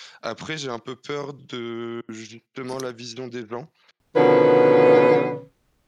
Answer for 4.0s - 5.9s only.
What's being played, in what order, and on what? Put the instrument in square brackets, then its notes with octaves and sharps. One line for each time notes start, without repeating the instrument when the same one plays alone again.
[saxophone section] B2 D3 D#3 F3 C#4 B4